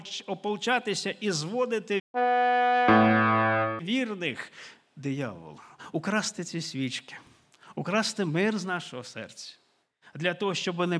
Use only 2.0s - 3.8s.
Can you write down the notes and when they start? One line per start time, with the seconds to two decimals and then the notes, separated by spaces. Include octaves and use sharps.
2.16 B3
2.88 A2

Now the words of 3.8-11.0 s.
вірних диявол, украсти ці свічки, украсти мир з нашого серця, для того, щоб вони